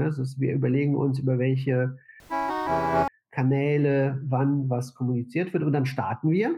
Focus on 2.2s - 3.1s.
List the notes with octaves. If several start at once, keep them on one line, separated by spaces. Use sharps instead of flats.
C#4 E4
D#4 F#4
E2 C3 E3 C#4 E4
C#4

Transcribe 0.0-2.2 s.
Also wir überlegen uns, über welche